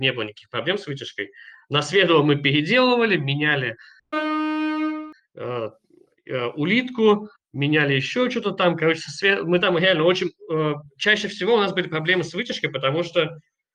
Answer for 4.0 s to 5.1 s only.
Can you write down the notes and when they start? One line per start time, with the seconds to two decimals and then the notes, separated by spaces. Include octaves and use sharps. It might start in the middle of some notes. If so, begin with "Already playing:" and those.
4.13 D#4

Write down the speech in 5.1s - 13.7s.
э, э, улитку, меняли еще что-то там. Короче, со све- мы там реально очень... э, чаще всего у нас были проблемы с вытяжкой, потому что,